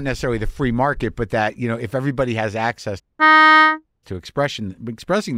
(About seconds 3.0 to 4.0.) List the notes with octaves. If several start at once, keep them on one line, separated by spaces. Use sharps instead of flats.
D#4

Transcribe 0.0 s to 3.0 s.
necessarily the free market, but that you know if everybody has access